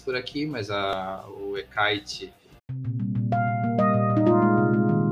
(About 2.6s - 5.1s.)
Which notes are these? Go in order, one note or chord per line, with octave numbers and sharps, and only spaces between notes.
C3
A#2
G3
A#2
A#2 F5
A#2
A#3
G3 D#5
A#2
A#2
D#4
G#3 F4
G#3
C3
G#3
D#3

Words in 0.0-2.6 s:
por aqui, mas a, o eKite